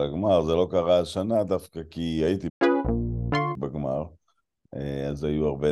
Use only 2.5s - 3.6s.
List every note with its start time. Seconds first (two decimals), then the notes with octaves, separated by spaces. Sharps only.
2.61 C#4 F4 G#4 B4
2.85 A#1 A#2
3.32 D3 F4 C6 C#6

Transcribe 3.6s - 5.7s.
בגמר, אה, אז היו הרבה